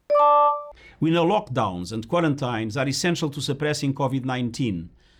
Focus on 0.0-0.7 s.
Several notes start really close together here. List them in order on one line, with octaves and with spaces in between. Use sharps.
D5 D6 A5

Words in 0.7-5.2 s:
We know lockdowns and quarantines are essential to suppressing COVID 19,